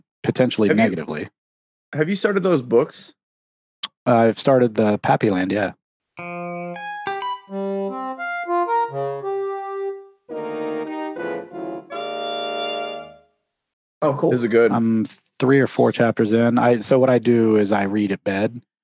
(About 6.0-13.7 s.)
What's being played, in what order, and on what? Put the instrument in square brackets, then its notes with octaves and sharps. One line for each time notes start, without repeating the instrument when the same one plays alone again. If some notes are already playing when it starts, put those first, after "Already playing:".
[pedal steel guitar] F3
G#5
G4
B5
[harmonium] G3
C4
F5
F4
A#4
C#3
G4
[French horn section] D2 D#3 A#3 D#4 A#4
D#4 G4
E2 A2 C#3 F3 F4 B4
D2 C#3 E3 F#3 E4 F4
[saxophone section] D#2 G#3 D5 F5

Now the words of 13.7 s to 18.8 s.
Oh, cool. Is it good? I'm three or four chapters in. I so what I do is I read at bed.